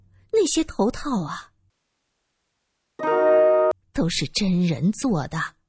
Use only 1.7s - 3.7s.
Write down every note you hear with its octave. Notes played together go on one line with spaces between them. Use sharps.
D#4 F#4 A#4 D#5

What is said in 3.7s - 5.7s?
都是真人做的，